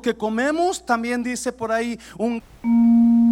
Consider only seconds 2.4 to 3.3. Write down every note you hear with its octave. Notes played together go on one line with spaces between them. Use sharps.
A#3
A#3
A#3